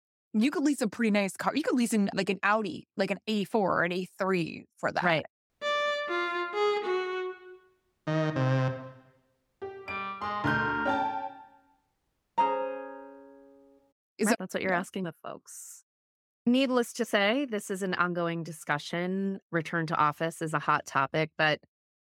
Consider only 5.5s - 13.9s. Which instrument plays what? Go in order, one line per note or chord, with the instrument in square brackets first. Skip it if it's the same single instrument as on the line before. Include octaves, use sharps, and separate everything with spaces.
[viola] D5
F4
G#4
F#4
[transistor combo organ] D#3
C3
[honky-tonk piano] G4
[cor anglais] G3 [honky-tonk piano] D7
[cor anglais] G#3 [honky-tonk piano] C6
[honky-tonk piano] D2 C6 G6 [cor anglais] A#4
[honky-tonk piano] C#4 G5 A5
[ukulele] C#4 G#4 C5 A#5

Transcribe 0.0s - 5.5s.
you could lease a pretty nice car. You could lease in like an Audi, like an A4 or an A3 for that. Right.